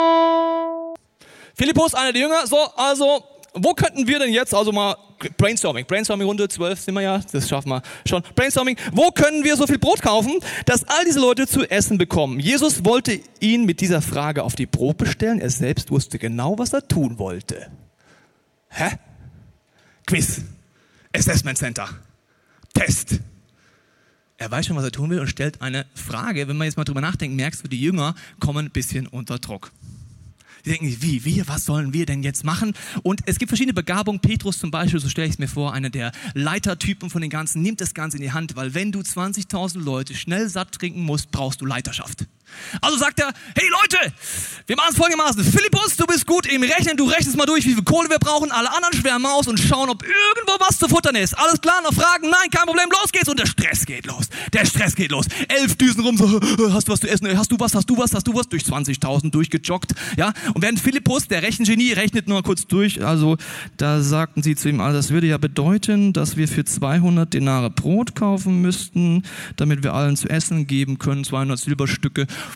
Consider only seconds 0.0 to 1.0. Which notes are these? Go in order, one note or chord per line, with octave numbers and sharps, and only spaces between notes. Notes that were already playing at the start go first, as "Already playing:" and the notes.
Already playing: E4